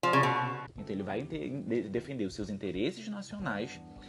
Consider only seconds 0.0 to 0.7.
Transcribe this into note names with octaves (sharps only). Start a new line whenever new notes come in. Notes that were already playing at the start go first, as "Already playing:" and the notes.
F3
C#3
B2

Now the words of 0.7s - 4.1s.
Então ele vai defender os seus interesses nacionais